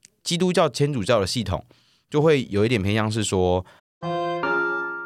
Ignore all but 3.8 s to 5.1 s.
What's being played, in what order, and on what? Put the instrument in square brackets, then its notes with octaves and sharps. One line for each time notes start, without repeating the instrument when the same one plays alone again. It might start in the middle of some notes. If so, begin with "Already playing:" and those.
[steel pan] E3 [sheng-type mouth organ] F4 C5 G6
[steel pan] C#4 F4 G#4 [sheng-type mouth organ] A5 [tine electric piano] A#5 D6 F6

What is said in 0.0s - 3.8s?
基督教天主教的系统就会有一点偏向是说，